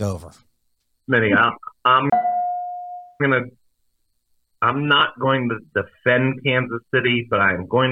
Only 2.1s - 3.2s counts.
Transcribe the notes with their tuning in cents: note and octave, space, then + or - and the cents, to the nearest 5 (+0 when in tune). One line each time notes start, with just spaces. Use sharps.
F5 +40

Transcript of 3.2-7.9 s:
gonna. I'm not going to defend Kansas City, but I'm going